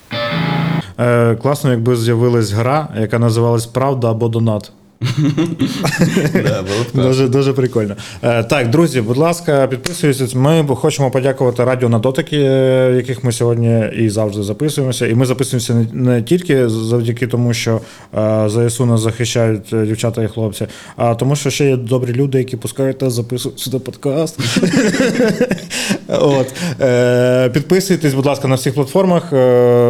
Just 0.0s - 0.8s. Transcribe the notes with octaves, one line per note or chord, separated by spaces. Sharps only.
A#2 D5
E2 C#3